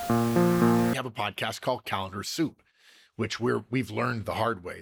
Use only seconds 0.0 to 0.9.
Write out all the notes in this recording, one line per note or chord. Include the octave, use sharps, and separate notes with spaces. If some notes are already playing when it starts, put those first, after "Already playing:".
Already playing: F5
A#2
F3
A#2